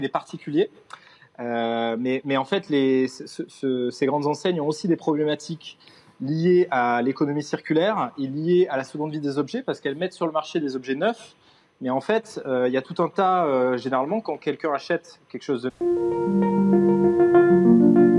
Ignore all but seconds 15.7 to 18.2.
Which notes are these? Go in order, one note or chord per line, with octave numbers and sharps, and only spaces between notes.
F4
A#4
A#4
G3
A#4
G3
F4
A#4
F4
F4
F4
F#3
A#3
D4
F4